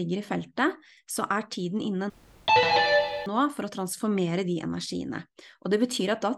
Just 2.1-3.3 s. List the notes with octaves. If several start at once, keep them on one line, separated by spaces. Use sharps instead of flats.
A5
B4
E5
G#5
D5